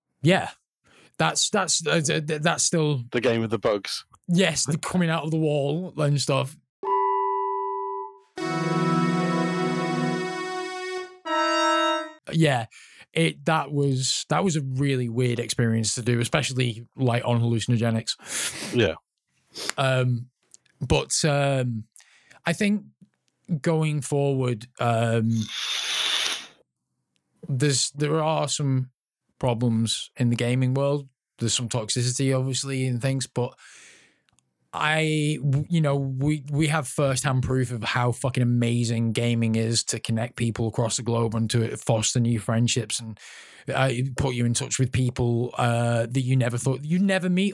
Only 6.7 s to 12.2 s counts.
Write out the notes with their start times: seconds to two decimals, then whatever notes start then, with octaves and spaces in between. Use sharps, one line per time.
6.83 G4 A5 B5
8.38 D#3 F3 B3 E4 F#4
11.27 D#4 E4 A#5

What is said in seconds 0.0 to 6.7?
yeah. That's that's uh, that's still The game of the bugs. yes, the coming out of the wall and stuff.